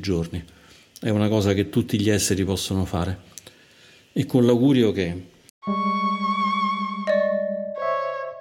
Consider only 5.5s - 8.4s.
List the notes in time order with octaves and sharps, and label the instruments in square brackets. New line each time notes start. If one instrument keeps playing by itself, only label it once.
[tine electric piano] G3 G#3 [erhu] C#6
[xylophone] D5 D#5
[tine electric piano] C5 E5 [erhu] C#5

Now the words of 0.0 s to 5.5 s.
giorni. È una cosa che tutti gli esseri possono fare. E con l'augurio che